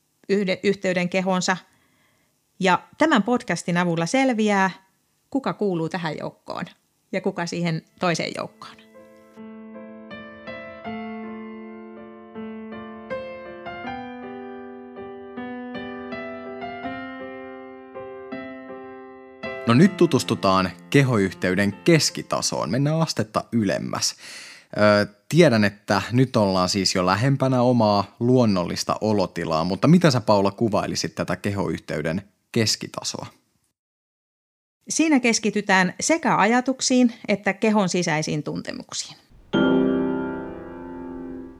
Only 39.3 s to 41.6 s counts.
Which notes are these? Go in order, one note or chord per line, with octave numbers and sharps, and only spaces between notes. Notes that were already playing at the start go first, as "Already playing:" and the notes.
F2 E3 G3 F6 G7